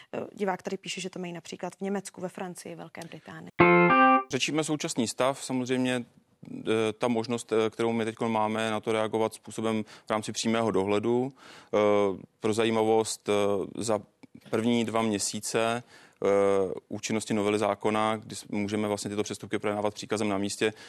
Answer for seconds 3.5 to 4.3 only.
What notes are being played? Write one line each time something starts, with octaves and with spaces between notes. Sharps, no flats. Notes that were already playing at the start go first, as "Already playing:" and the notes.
F3 F4 A4
C4 G4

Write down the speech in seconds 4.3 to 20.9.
Řečíme současný stav, samozřejmě eh, ta možnost, eh, kterou my teď máme, na to reagovat způsobem v rámci přímého dohledu. Pro zajímavost za první dva měsíce účinnosti novely zákona, kdy můžeme vlastně tyto přestupky projednávat příkazem na místě,